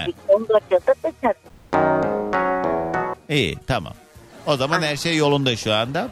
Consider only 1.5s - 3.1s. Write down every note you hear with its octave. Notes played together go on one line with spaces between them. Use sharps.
F#2 D#3
G#2
F#3 C#4
E2
B2 F#3 B3 F#4